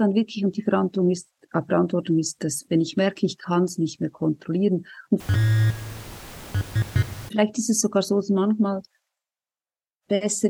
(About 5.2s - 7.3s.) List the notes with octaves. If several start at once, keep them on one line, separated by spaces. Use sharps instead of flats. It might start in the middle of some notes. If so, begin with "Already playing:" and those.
G2
A2
G2
A2
G2 B2